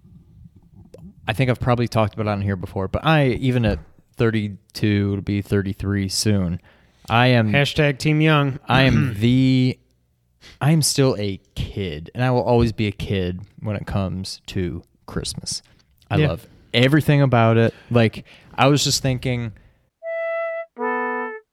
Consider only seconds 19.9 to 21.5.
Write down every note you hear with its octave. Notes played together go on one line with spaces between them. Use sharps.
E5
B3 A4